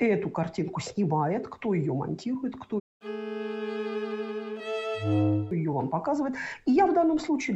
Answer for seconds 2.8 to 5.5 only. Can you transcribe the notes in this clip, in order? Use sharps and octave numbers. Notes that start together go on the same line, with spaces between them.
A3 G#4
A4 E5
G#2